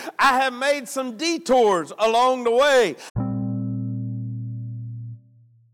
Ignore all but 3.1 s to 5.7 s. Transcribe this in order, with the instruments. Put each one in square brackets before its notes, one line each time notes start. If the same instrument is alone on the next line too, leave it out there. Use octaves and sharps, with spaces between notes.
[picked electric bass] A#2 G3 C4